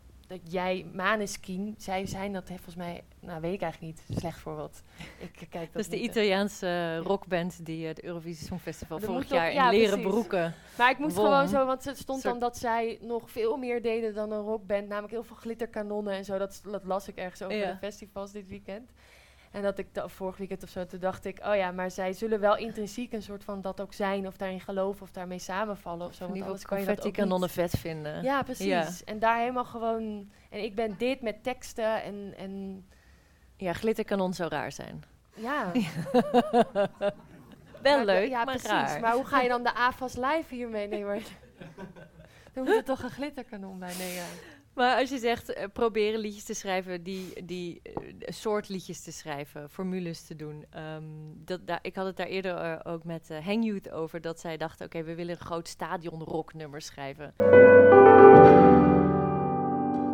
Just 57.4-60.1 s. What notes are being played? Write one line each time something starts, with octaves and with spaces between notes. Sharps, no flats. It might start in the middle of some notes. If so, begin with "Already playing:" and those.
Already playing: G2 A3 B4 C#5
B4
G4
A4
G4
E2 D3 F#3 B3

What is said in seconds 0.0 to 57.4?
dat jij, Maneskin, zij zijn dat, hè, volgens mij, nou weet ik eigenlijk niet, slecht voorbeeld. Ik kijk dat, dat is de niet, eh. Italiaanse rockband die het Eurovisie Songfestival Dat vorig jaar in leren precies. broeken. Maar ik moest Won. gewoon zo, want het stond dan dat zij nog veel meer deden dan een rockband. Namelijk heel veel glitterkanonnen en zo. Dat, dat las ik ergens over Ja. de festivals dit weekend. En dat ik vorig weekend of zo, toen dacht ik, oh ja, maar zij zullen wel intrinsiek een soort van dat ook zijn, of daarin geloven, of daarmee samenvallen of zo. Want anders geval kan je dat ook niet. vet vinden. Ja, precies. Ja. En daar helemaal gewoon. En ik ben dit met teksten en, en Ja, glitterkanon zou raar zijn. ja. Wel Maar leuk, ja, maar precies. raar. Maar hoe ga je dan de AFAS live hiermee? Nee, maar. Dan moet er toch een glitterkanon bij. Nee, ja. Maar als je zegt eh, proberen liedjes te schrijven, die, die eh, soort liedjes te schrijven, formules te doen. ehm, dat, daar, ik had het daar eerder eh, ook met Hang Youth over, dat zij dachten, oké, we willen een groot stadion rocknummer schrijven.